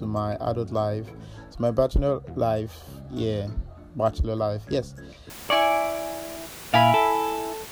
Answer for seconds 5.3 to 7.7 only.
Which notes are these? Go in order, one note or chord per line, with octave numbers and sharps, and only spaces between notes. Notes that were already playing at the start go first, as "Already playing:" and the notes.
E4 D5 G#5 C#6
A#2 E4 F5 G#5 B5
A4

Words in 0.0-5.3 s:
my adult life, to my bachelor life. Yeah, bachelor life. Yes.